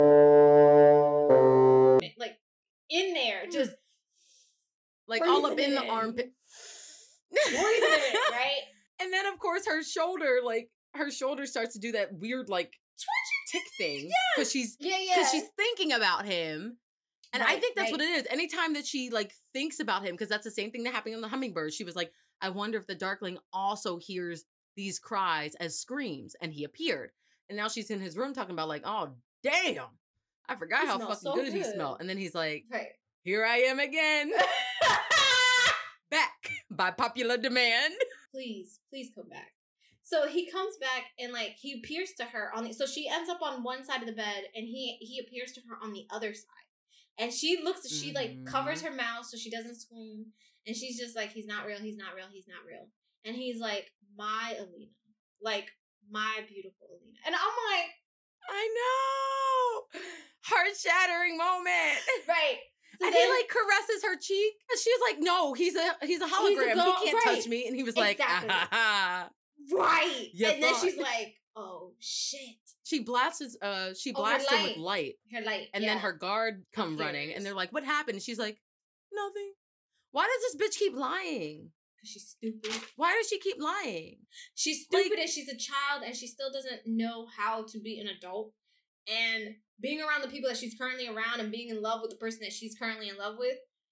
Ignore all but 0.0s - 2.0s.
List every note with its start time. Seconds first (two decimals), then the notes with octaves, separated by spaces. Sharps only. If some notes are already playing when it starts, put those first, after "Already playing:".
Already playing: D3
1.30 C3